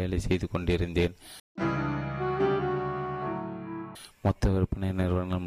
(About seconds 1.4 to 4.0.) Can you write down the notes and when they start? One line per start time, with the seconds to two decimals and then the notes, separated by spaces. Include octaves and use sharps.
1.58 C#2 C#3 E3 G3 E4
1.78 D4
2.20 F#4
2.39 D2 C#3 G3 D4 G4
2.60 F#4
3.22 A2 F#3 A3
3.64 E4